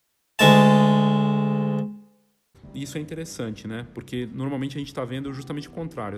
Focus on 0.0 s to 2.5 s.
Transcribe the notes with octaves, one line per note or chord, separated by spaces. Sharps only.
D2 G#3 A5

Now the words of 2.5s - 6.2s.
Isso é interessante, né? Porque normalmente a gente está vendo justamente o contrário.